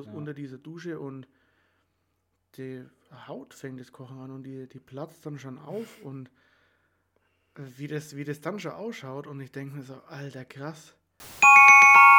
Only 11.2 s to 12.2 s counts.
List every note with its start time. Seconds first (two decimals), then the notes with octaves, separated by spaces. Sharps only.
11.42 G#5 C#6 F6 D#7
11.56 C#7
11.68 C#7
11.82 C#7
11.95 A#5 C#6 F6 C#7